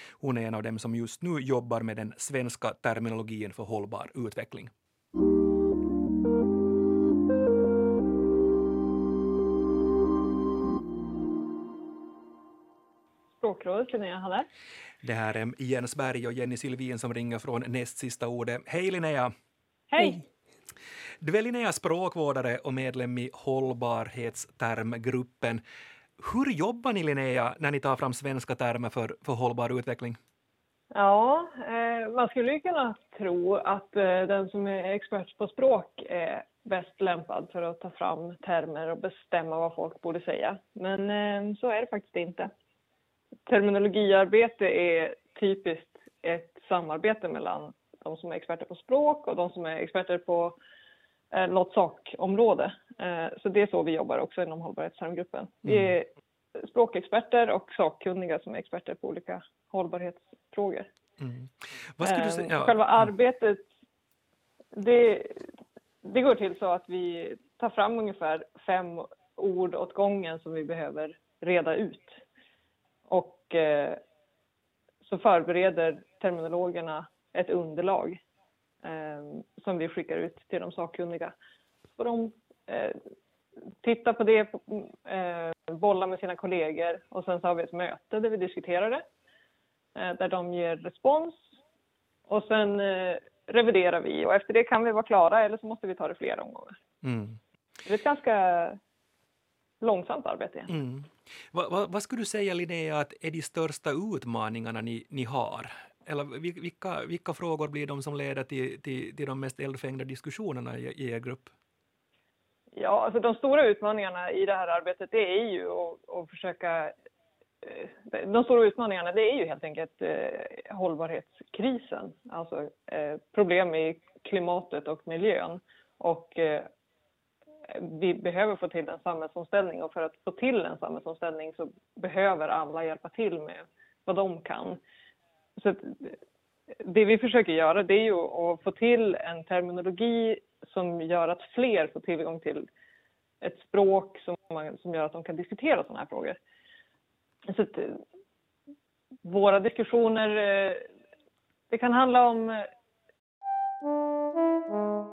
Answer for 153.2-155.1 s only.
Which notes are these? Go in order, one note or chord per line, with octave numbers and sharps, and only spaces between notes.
G5
D4
E4
G#3